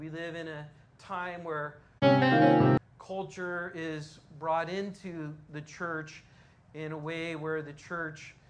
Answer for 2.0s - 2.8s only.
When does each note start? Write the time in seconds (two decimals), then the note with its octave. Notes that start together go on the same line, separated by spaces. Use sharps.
2.02 C3 C#4
2.22 C4
2.31 D#3 A#3 F4
2.41 C#4
2.60 C3 C4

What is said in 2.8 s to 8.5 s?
culture is brought into the church in a way where the church